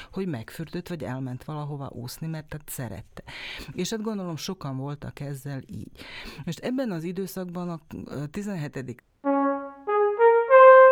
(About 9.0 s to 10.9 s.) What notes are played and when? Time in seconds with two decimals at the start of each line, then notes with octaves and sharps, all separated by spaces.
9.25 C#4
9.88 G#4
10.19 A#4
10.50 C5